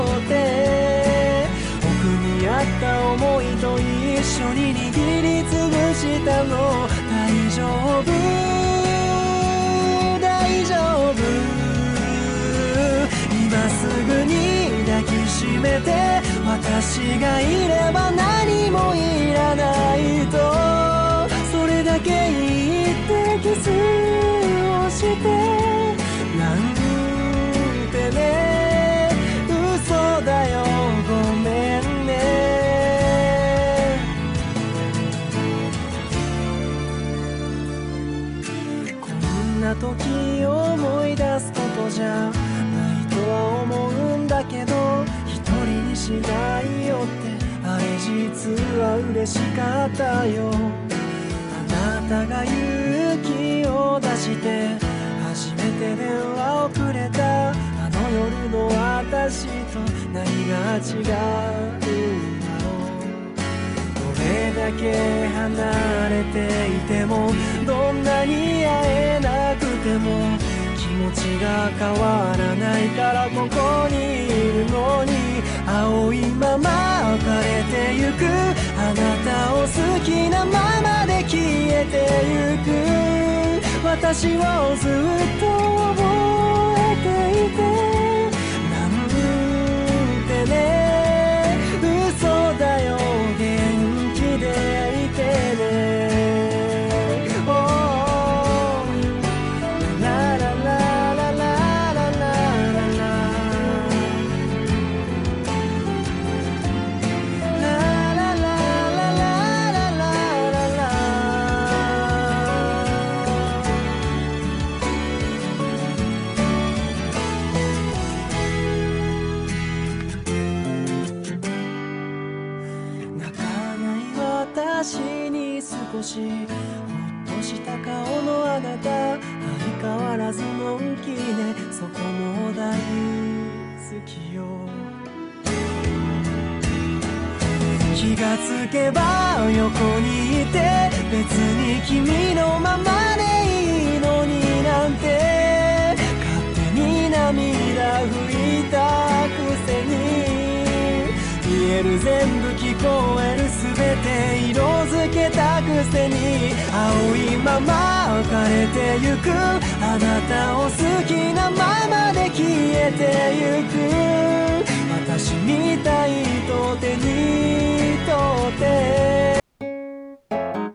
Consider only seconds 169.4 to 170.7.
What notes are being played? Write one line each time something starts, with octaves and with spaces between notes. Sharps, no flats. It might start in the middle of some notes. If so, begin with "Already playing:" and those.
C#4
F2 F3 C#5 E5 G#5
F#3 G#3 D#4